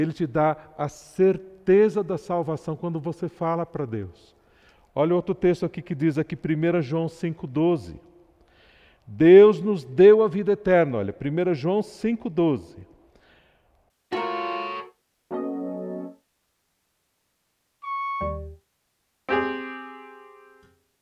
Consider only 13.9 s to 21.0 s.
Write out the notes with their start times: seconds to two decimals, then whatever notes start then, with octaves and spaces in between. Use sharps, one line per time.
14.13 F4 F#4 A4 A#4 C#5
15.31 F#3 A#3 B3 C#4 A4 D#5
17.83 C#6
18.21 D#2 G3
19.29 C4 G4 G#4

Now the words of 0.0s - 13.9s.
Ele te dá a certeza da salvação quando você fala para Deus. Olha outro texto aqui que diz aqui, 1 João 5,12. Deus nos deu a vida eterna, olha, 1 João 5,12.